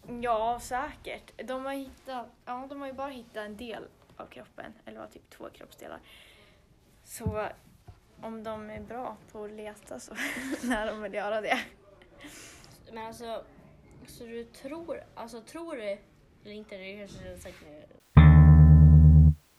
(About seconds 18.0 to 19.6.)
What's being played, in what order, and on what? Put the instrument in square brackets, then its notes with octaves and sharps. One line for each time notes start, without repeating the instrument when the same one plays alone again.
[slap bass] D#2 D3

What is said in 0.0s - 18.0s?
Ja, säkert. De har, hittat, ja, de har ju bara hittat en del av kroppen, eller var typ två kroppsdelar. Så om de är bra på att leta så lär de väl göra det. Men alltså, så du tror, alltså tror du, eller inte, det kanske jag sagt nu,